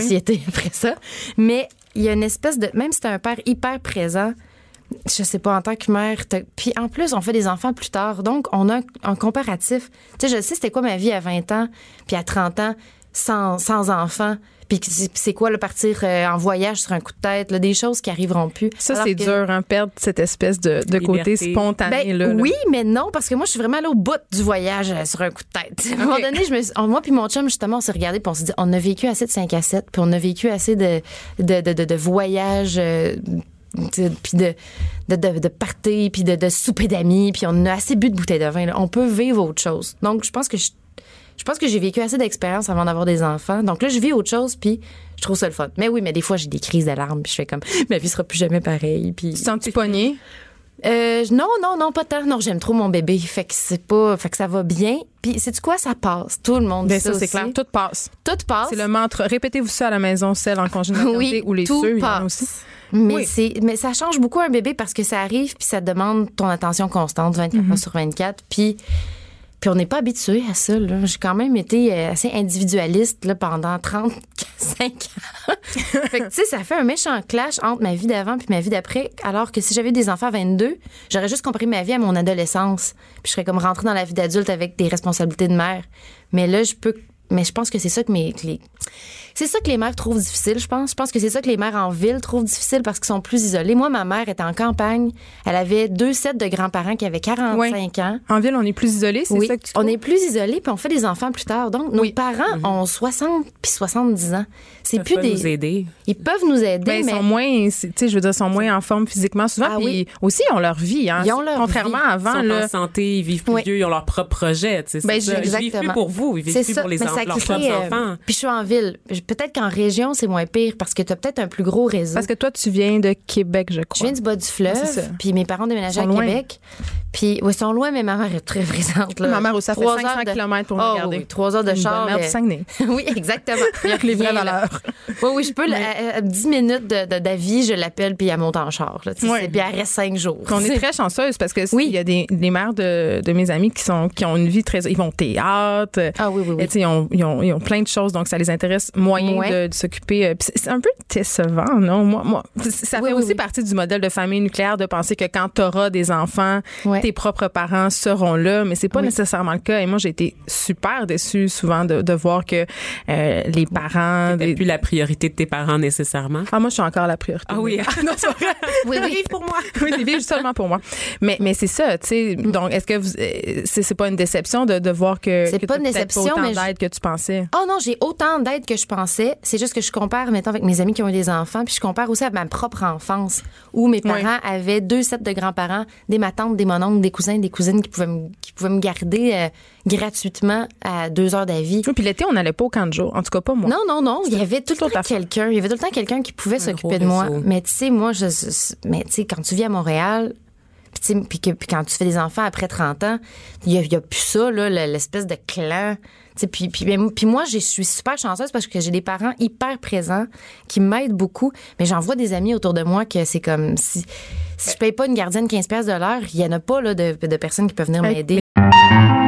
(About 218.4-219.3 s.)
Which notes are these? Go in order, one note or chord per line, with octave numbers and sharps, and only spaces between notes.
G2
A#5
A2
C4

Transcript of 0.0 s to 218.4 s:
société après ça. Mais il y a une espèce de. Même si t'as un père hyper présent, je sais pas, en tant que mère. Puis en plus, on fait des enfants plus tard. Donc, on a un, un comparatif. Tu sais, je sais c'était quoi ma vie à 20 ans, puis à 30 ans, sans, sans enfants. Puis c'est quoi, le partir euh, en voyage sur un coup de tête, là, des choses qui arriveront plus. Ça, c'est que- dur, hein, perdre cette espèce de, de côté spontané. Ben, là, là. oui, mais non, parce que moi, je suis vraiment allée au bout du voyage euh, sur un coup de tête. À un moment donné, je me suis- moi puis mon chum, justement, on s'est regardé puis on s'est dit, on a vécu assez de 5 à 7, puis on a vécu assez de, de, de, de, de voyages, euh, puis de, de, de, de parties, puis de, de souper d'amis, puis on a assez bu de bouteilles de vin. là. On peut vivre autre chose. Donc, je pense que je, je pense que j'ai vécu assez d'expérience avant d'avoir des enfants. Donc là, je vis autre chose, puis je trouve ça le fun. Mais oui, mais des fois, j'ai des crises d'alarme, puis je fais comme, ma vie sera plus jamais pareille. Puis sens-tu pogné? euh, non, non, non, pas tant. Non, j'aime trop mon bébé. Fait que c'est pas, fait que ça va bien. Puis, c'est quoi, ça passe. Tout le monde Ben dit ça, c'est clair. Tout passe. Tout passe. C'est le mantra. Répétez-vous ça à la maison, celle en congé oui, ou les tout ceux, il y en a passe. aussi. Mais Oui. c'est, mais ça change beaucoup un bébé parce que ça arrive puis ça demande ton attention constante 24 Mhm. heures sur 24. Puis, puis on n'est pas habitué à ça. Là. J'ai quand même été euh, assez individualiste là, pendant 35 ans. fait que, tu sais, ça fait un méchant clash entre ma vie d'avant puis ma vie d'après. Alors que si j'avais des enfants à 22, j'aurais juste compris ma vie à mon adolescence. Puis je serais comme rentrée dans la vie d'adulte avec des responsabilités de mère. Mais là, je peux mais je pense que c'est ça que mes les c'est ça que les mères trouvent difficile, je pense. Je pense que c'est ça que les mères en ville trouvent difficile parce qu'ils sont plus isolés. Moi, ma mère était en campagne. Elle avait deux sets de grands-parents qui avaient 45 ans. En ville, on est plus isolé, c'est Oui, ça que tu on trouves? est plus isolés puis on fait des enfants plus tard. Donc, nos Oui. parents ont 60 puis 70 ans. C'est plus des. nous aider. Ils peuvent nous aider, Ben, ils mais sont moins, tu sais, je veux dire, sont moins en forme physiquement souvent. Ah puis oui. aussi, ils ont leur vie. Hein. Ils ont leur Contrairement vie. à Ils avant, sont là. en santé, ils vivent plus Oui. vieux, ils ont leur propre projet. tu sais, Ben, c'est ça. Ils vivent plus pour vous, ils vivent plus ça, pour les mais enfants, ça leurs crée, propres euh, enfants. Puis je suis en ville. Je- Peut-être qu'en région, c'est moins pire parce que tu as peut-être un plus gros réseau. Parce que toi, tu viens de Québec, je Je crois. viens du bas du fleuve, Ah, c'est ça. puis mes parents déménageaient à Ils sont loin. Québec. Puis, oui, ils sont loin, mais ma mère est très présente. Là. Ma mère aussi, ça fait Trois 500 heures de- kilomètres pour me Oh, regarder. oui, trois heures de char. oui, exactement. Il y a Les vraies valeurs. Oui, oui, je peux, à, à 10 minutes de- de- d'avis, je l'appelle, puis elle monte en char. Là, c'est- Puis elle reste 5 jours. On est très chanceuse parce que Oui. il y a des, des mères de, de mes amis qui sont qui ont une vie très ils vont au théâtre Ah oui, oui, oui. Et, ils, ont, ils, ont, ils ont plein de choses donc ça les intéresse moyen Ouais. de, de s'occuper euh, c'est un peu décevant non? Moi moi ça Oui, fait oui, aussi oui. partie du modèle de famille nucléaire de penser que quand tu auras des enfants Ouais. tes propres parents seront là mais c'est pas Oui. nécessairement le cas et moi j'ai été super déçue souvent de, de voir que euh, les parents C'était des- plus la priorité de tes parents nécessairement? ah moi je suis encore la priorité Ah oui. non c'est vrai Oui, oui. Vive pour moi. oui, ils vivent seulement pour moi. Mais, mais c'est ça, tu sais. Donc, est-ce que vous, euh, c'est, c'est pas une déception de, de voir que, C'est que pas une déception, pas autant mais je- d'aide que tu pensais? Oh non, j'ai autant d'aide que je pensais. C'est juste que je compare maintenant avec mes amis qui ont eu des enfants, puis je compare aussi à ma propre enfance, où mes Oui. parents avaient deux sets de grands-parents, des ma tante, des mon oncle, des cousins, des cousines qui pouvaient me, qui pouvaient me garder euh, gratuitement à deux heures d'avis. Oui, puis l'été, on n'allait pas au camp de jour. En tout cas, pas moi. Non, non, non. Il y avait tout le Toute temps affaire. quelqu'un. Il y avait tout le temps quelqu'un qui pouvait s'occuper de moi. réseau. Mais tu sais, moi, je, mais tu sais, quand tu vis à Montréal, puis quand tu fais des enfants après 30 ans, il y a, plus ça, l'espèce de clan. Puis, puis, puis moi, je suis super chanceuse parce que j'ai des parents hyper présents qui m'aident beaucoup. Mais j'en vois des amis autour de moi que c'est comme si, si je paye pas une gardienne 15 pièces de l'heure, il y en a pas, là, de, de personnes qui peuvent venir m'aider.